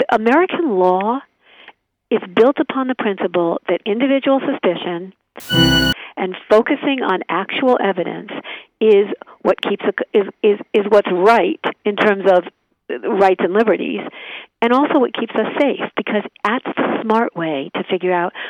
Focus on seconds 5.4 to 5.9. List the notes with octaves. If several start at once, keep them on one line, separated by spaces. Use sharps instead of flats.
C2 C3 E3 F#6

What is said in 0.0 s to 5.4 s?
American law. Is built upon the principle that individual suspicion